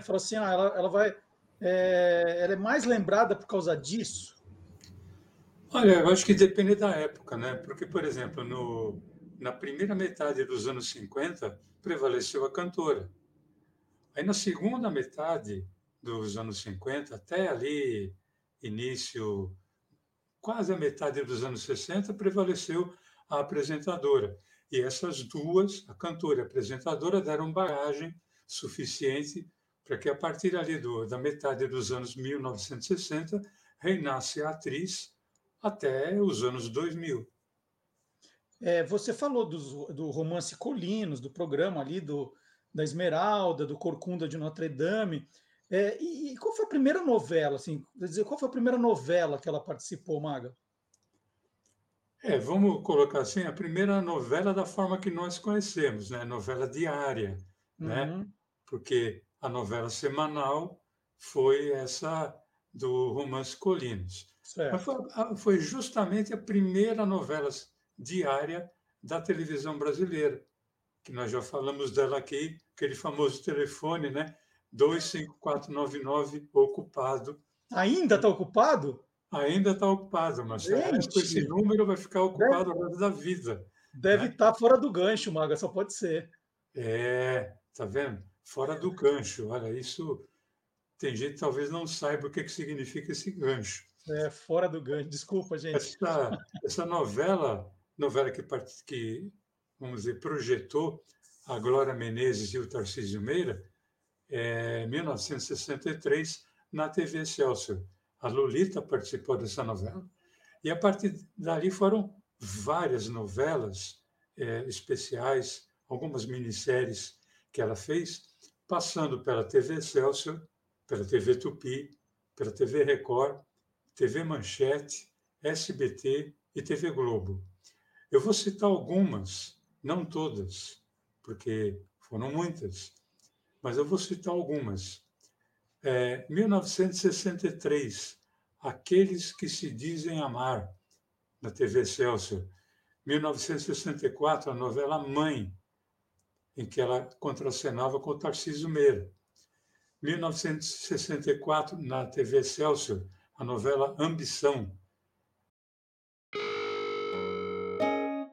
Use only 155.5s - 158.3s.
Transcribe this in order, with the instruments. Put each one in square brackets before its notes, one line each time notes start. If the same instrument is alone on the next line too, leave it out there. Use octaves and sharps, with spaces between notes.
[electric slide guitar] G#4 A#4
[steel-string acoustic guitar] F#2
C#4 D#5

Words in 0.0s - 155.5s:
Falou assim, ah, ela, ela vai, é, ela é mais lembrada por causa disso? Olha, eu acho que depende da época, né? Porque, por exemplo, no, na primeira metade dos anos 50, prevaleceu a cantora. Aí, na segunda metade dos anos 50, até ali, início, quase a metade dos anos 60, prevaleceu a apresentadora. E essas duas, a cantora e a apresentadora, deram bagagem suficiente para que, a partir ali do, da metade dos anos 1960, reinasse a atriz até os anos 2000. É, você falou do, do, romance Colinos, do programa ali do, da Esmeralda, do Corcunda de Notre Dame. É, e, e, qual foi a primeira novela? Assim, quer dizer, qual foi a primeira novela que ela participou, Maga? É, vamos colocar assim, a primeira novela da forma que nós conhecemos, né? Novela diária, né? uhum. né? Porque a novela semanal foi essa do Romance Colinos. Foi, foi, justamente a primeira novela diária da televisão brasileira, que nós já falamos dela aqui, aquele famoso telefone, né? 25499 ocupado. Ainda está ocupado? Ainda está ocupado, mas esse número vai ficar ocupado ao longo da vida. Deve estar né? tá fora do gancho, Maga, só pode ser. É, tá vendo? Fora do gancho. Olha, isso tem gente que talvez não saiba o que, que significa esse gancho. É, fora do gancho. Desculpa, gente. Essa, essa novela novela que, que, vamos dizer, projetou a Glória Menezes e o Tarcísio Meira, é, 1963, na TV Excelsior. A Lolita participou dessa novela. E a partir dali foram várias novelas é, especiais, algumas minisséries que ela fez, passando pela TV Excelsior, pela TV Tupi, pela TV Record, TV Manchete, SBT e TV Globo. Eu vou citar algumas, não todas, porque foram muitas, mas eu vou citar algumas. É, 1963, Aqueles que se dizem amar, na TV Celso. 1964, a novela Mãe, em que ela contracenava com o Tarcísio Meira. 1964, na TV Celso, a novela Ambição,